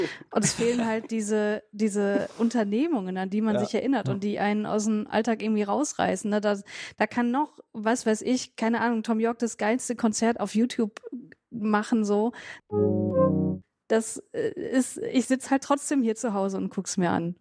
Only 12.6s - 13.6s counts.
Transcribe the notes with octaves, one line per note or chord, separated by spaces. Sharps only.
G#2 F#3 G#4
F#2 D#3 F#3 C5